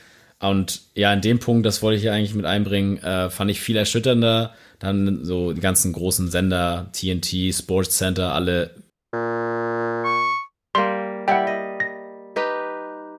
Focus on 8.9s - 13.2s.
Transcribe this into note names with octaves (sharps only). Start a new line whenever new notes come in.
A#2
C#6
G3 A#3 C6
G3 E4 F#5 G5
D#5
A#6
D#4 G4 B4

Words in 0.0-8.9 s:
Und ja, in dem Punkt, das wollte ich ja eigentlich mit einbringen, äh, fand ich viel erschütternder. Dann so die ganzen großen Sender, TNT, Sports Center, alle